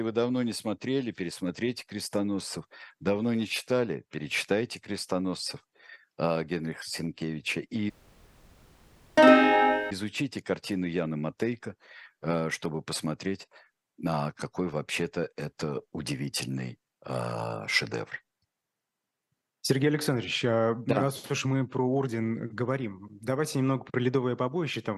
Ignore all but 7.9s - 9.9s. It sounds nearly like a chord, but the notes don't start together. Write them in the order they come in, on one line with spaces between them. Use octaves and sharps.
D#4 C4 G#4